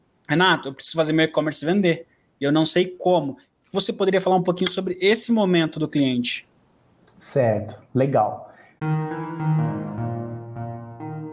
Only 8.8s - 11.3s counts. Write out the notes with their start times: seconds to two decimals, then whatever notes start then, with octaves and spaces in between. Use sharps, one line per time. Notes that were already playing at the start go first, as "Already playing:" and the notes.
8.81 D#3
9.11 E3
9.40 D#3
9.58 A#2
9.68 G#2
9.98 A#2
10.56 A#2
11.00 D#3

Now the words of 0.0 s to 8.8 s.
Renato, eu preciso fazer meu e-commerce vender, e eu não sei como. Você poderia falar um pouquinho sobre esse momento do cliente? Certo, legal.